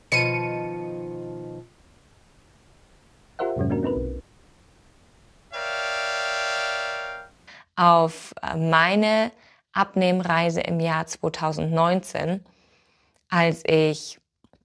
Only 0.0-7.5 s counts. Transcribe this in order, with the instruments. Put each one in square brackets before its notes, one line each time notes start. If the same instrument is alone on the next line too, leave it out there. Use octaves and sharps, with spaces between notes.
[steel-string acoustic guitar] B2 D#3 F3 [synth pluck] C#7 D#7
[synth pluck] F4 G4 A#4 C5 E5 F#5
F2 G#2 C3 F#3 G#3 C#4
A#3 C#4 D4 F#4 A#4
C4 D#4 A#4 B4
B1
[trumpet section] A#4 C#5 D5 E5 F5 G5